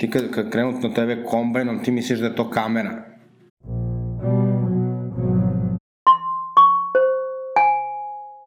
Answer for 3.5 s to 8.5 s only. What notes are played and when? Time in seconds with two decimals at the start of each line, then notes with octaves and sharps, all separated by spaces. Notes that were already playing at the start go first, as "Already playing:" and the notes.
3.63 A#1
4.22 B2 G3
4.68 B2 F#3
5.14 G#1 B2 F3 F#3
6.07 C6
6.57 C#6
6.95 C5
7.56 G#5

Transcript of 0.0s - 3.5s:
Ti kad, kad krenu na tebe kombajnom, ti misliš da je to kamera.